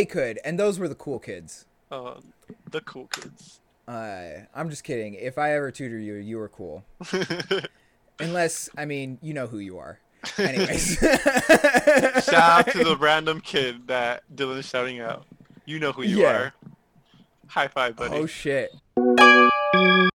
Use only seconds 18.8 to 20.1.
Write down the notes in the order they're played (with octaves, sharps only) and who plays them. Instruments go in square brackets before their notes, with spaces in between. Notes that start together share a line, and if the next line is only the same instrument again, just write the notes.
[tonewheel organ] B3 F#4
[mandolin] D5 G#5
[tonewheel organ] F#3 D6 G#6